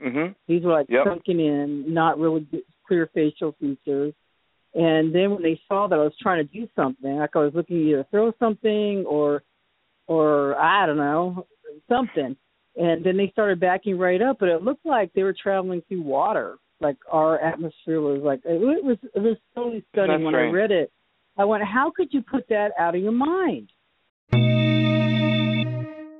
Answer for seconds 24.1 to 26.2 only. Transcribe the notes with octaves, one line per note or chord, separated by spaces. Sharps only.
B2 A3 D#4